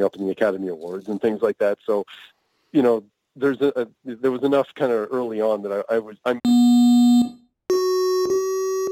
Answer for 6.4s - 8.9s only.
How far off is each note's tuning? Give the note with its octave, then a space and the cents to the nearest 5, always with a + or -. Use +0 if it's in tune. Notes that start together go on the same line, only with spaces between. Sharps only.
B3 -35
F#4 +0
F#4 +45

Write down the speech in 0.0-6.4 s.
up in the Academy Awards and things like that. So, you know. There's a, a there was enough kind of early on that I, I was I'm